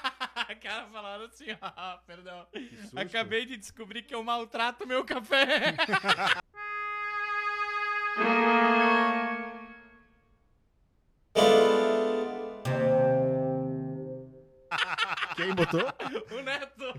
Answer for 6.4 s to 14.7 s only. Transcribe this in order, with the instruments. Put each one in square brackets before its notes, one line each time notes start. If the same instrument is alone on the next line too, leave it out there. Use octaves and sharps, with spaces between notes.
[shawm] G#4
[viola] A3 A#3
[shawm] C#5
[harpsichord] G#3 A3 B3 D4 E4 F4
[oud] D#2 C3